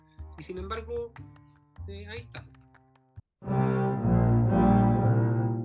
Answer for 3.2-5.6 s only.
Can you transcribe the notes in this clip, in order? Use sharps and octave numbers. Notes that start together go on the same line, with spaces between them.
C2 C3 G3
A#1 A#2
A#1 A#2 G3
C2 A#2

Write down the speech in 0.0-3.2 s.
Y sin embargo, eh, ahí está.